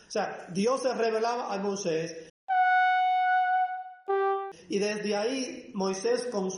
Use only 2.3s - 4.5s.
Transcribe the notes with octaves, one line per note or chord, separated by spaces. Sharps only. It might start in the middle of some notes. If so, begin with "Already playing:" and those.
F#5
G4